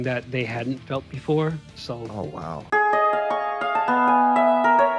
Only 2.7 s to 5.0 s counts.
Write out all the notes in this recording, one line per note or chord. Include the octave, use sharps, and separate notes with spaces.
G#4
D#5
F5
C#6
F5
A5
B3
G#5
E5
A#4
C#5